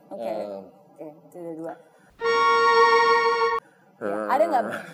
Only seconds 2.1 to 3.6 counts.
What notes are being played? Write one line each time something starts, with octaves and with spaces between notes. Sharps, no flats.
A#4 C#6